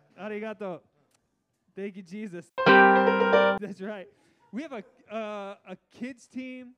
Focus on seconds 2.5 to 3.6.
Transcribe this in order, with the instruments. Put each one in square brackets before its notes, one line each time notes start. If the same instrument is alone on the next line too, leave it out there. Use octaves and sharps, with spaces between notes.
[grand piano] C5
[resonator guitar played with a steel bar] G3 C4 G4 [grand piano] A#4
[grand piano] C5
A#4
A#4
A#4 D5